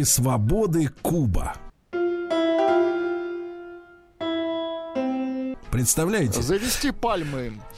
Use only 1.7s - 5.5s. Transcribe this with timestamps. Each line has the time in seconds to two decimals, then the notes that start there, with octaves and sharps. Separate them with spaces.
1.93 F4
2.30 E4
2.58 G4
2.68 F4
4.21 E4
4.95 C4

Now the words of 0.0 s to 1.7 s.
Свободы Куба.